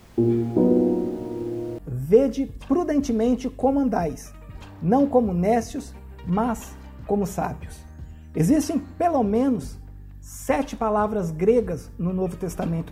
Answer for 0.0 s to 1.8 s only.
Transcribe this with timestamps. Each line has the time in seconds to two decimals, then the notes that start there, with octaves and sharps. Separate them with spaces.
0.17 A#2
0.56 F#3 B3 D#4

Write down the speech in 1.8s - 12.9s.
vede prudentemente como andais, não como nécios, mas como sábios. Existem pelo menos sete palavras gregas no Novo Testamento